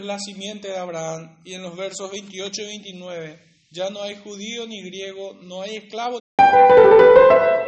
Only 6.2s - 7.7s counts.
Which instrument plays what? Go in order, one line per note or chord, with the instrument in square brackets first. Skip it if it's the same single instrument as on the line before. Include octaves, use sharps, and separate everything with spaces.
[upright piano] G5
B4
B4
A4
G4
A4
B4
C5
E5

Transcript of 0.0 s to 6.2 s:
es la simiente de Abraham, y en los versos 28 y 29, ya no hay judío ni griego, no hay esclavo